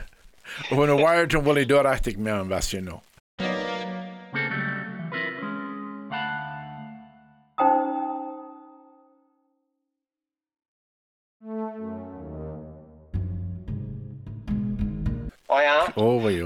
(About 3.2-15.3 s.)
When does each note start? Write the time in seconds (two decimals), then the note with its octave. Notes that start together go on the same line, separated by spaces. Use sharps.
3.40 F#3 A#3 B3 D#4 D5
4.33 C#3 A3 A#3 C4 G#4 A4
4.50 C#2 F#3 G3 A3
4.99 E3
5.12 C4 E4 F4 A#4 B4
5.38 G#3 C#4
6.10 D2 A3 F5 F#5 A5 B5
7.58 C#4 D#4 C5 G5 A#5 D#6
11.40 A3
11.77 F#2
12.10 D#2
13.14 F#2 F3
13.68 G#2 C3
14.26 A2
14.47 B2 G#3
14.79 G#2 D#3
15.06 A#1 A#2